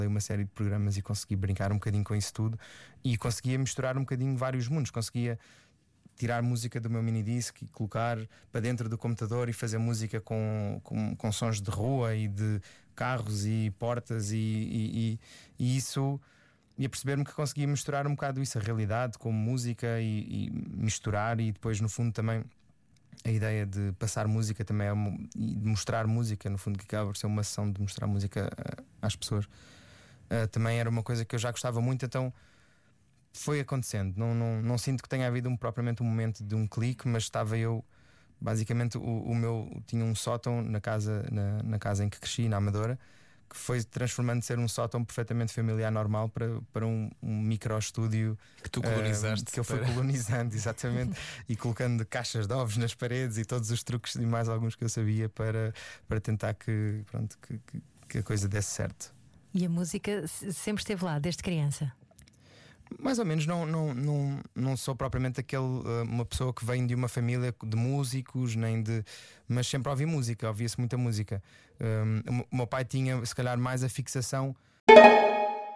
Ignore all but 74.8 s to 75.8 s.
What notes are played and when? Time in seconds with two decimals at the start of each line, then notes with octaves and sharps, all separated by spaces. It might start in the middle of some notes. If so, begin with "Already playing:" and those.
74.89 A4
74.96 D#5
75.04 G#5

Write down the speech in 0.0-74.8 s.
uma série de programas e consegui brincar um bocadinho com isso tudo. E conseguia misturar um bocadinho vários mundos, conseguia tirar música do meu minidisc e colocar para dentro do computador e fazer música com, com, com sons de rua e de carros e portas e, e, e- e isso e a perceber-me que conseguia misturar um bocado isso, a realidade com música e, e misturar e depois no fundo também a ideia de passar música também é e de mostrar música, no fundo, que acaba por ser uma sessão de mostrar música ah, às pessoas. Ah, também era uma coisa que eu já gostava muito, então foi acontecendo. Não, não, não sinto que tenha havido um, propriamente um momento de um clique, mas estava eu. Basicamente, o, o meu tinha um sótão na casa, na, na casa em que cresci, na Amadora, que foi transformando de ser um sótão perfeitamente familiar, normal, para, para um, um micro-estúdio Que tu colonizaste. ah, que eu fui para- colonizando, exatamente, e colocando caixas de ovos nas paredes e todos os truques e mais alguns que eu sabia para, para tentar que, pronto, que, que- que a coisa desse certo. E a música se- sempre esteve lá, desde criança. Mais ou menos, não, não, não, não sou propriamente aquele, uh, uma pessoa que vem de uma família de músicos, nem de. Mas sempre ouvi música, ouvia-se muita música. Um, o meu- o meu pai tinha, se calhar, mais a fixação